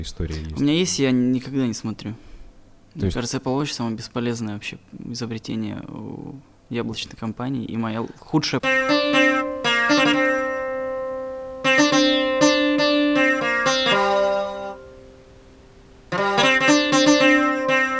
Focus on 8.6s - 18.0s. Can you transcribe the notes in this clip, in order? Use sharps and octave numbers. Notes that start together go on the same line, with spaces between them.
C4
D4
C4
A#3
D4
C4
A#3
C4
C4
D4
C4
D4
D4
C4
A#3
C4
A#3
G3
F3
G3
A#3
C4
C4
D4
C4
D4
C4
C4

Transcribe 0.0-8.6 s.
история У есть. меня есть, я никогда не смотрю. Мне есть- кажется, Apple Watch самое бесполезное вообще изобретение у яблочной компании и моя худшая